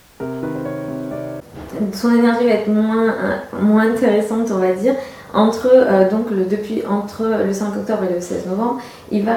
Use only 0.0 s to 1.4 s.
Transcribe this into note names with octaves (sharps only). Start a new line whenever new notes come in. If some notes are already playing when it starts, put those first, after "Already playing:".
C3 A#4
D#3 B4
C5
C3 C#5
C3
C3 D5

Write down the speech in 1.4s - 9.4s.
son énergie va être moins, moins intéressante, on va dire. Entre, euh, donc le, depuis, entre le 5 octobre et le 16 novembre, il va